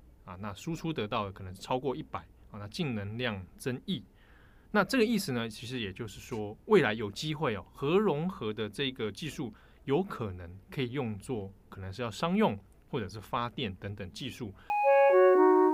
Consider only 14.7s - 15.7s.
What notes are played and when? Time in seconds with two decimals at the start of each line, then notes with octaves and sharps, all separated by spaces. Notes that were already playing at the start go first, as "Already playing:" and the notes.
Already playing: G#5
14.84 C#5
15.11 F#4
15.36 D#4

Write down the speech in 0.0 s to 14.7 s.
啊，那输出得到的可能超过一百啊，那净能量增益。那这个意思呢，其实也就是说，未来有机会哦，核融合的这个技术。有可能可以用作，可能是要商用或者是发电等等技术。